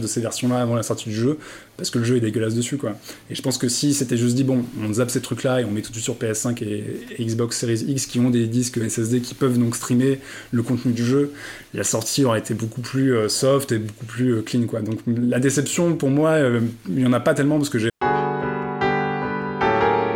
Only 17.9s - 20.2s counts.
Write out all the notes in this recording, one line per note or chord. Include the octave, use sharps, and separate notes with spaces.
D3 G3 B3 F#4 G#4
D3 G3 B3
D3 G3 B3 G4
D3 G3 B3
A2 F#3 A#3 C#4 G4 A4
G#4 A#4
C#4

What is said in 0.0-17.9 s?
de ces versions-là avant la sortie du jeu, parce que le jeu est dégueulasse dessus, quoi. Et je pense que si c'était juste dit, bon, on zappe ces trucs-là, et on met tout de suite sur PS5 et, Xbox Series X, qui ont des disques SSD qui peuvent donc streamer le contenu du jeu, la sortie aurait été beaucoup plus euh, soft et beaucoup plus euh, clean, quoi. Donc, la déception, pour moi, euh, il y en a pas tellement, parce que j'ai